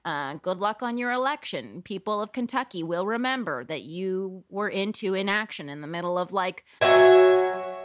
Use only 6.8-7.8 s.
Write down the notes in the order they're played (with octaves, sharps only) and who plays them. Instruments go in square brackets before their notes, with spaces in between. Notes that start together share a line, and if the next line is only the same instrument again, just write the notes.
[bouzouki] F#3 C#5 E5 G#5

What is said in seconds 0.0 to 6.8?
Uh, good luck on your election. People of Kentucky will remember that you were into inaction in the middle of like